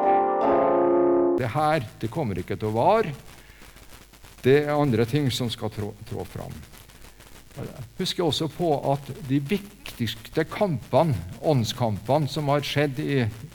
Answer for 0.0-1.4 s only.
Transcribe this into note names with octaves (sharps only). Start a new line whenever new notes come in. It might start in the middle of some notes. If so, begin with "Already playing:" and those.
Already playing: D3 G3 A#3 C4 D4 F4 A#4
C#3 F3 A3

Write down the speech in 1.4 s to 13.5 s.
Det her det kommer ikke til å vare. Det er andre ting som skal trå, trå fram. Husk også på at de viktigste kampene, åndskampene som har skjedd i